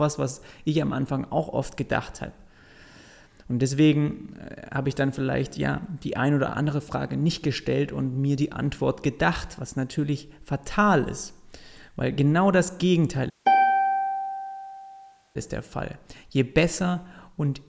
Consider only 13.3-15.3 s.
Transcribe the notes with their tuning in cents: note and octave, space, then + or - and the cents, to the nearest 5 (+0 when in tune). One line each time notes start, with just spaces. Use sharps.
G5 -10